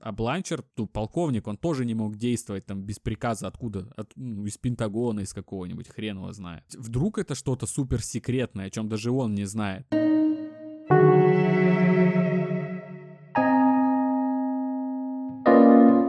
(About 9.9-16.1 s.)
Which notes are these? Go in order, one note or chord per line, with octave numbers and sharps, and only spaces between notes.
D#4
D3 D#3 F#3 F#4 G#4 E5
C4 D#5 G#5 A#5
A#3 C#4 F4 B4 D5 D#5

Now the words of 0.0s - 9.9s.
А Бланчард, ну, полковник, он тоже не мог действовать там без приказа откуда? От, ну, из Пентагона, из какого-нибудь, хрен его знает. Вдруг это что-то суперсекретное, о чем даже он не знает.